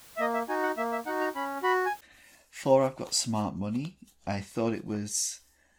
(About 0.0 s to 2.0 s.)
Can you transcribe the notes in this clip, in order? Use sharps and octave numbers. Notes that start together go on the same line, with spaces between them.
E5
A#3 D#5
E5
D#4 F#4 G#5
F#5
A#3 E5
E5
D#4 F#4 F#5
A#5
C#4 B5
F#4 B5
G#5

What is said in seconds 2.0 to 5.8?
Four, I've got Smart Money. I thought it was